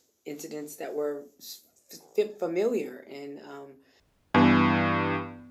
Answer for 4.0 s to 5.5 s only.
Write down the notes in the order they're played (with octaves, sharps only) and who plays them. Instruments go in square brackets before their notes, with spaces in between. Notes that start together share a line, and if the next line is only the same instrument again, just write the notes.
[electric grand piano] G2 E3 [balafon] B3